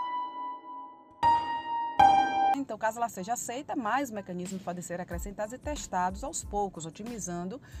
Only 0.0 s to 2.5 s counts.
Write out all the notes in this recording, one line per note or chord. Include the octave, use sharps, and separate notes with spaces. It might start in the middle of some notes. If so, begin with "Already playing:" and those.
Already playing: B5
A#5
G5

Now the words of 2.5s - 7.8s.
Então, caso ela seja aceita, mais mecanismos podem ser acrescentados e testados aos poucos, otimizando